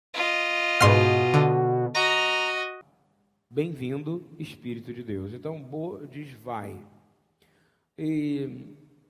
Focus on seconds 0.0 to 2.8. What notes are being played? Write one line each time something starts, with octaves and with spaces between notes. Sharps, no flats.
F4 D#5
G#2 B2 C6 F6
D3
F#4 D#5 A#5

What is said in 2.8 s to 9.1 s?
bem-vindo, Espírito de Deus. Então, boa diz vai. E